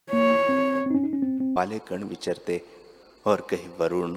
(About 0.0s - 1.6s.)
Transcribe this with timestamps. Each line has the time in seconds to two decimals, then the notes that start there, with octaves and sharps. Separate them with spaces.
0.12 A#3 C#5
0.49 C4
0.86 C4 D#4
0.95 C#4
1.04 D#4
1.13 C#4
1.22 C4
1.40 C4